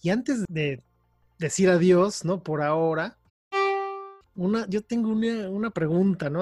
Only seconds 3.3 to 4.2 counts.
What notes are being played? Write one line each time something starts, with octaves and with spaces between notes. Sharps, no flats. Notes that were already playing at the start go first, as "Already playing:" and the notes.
G4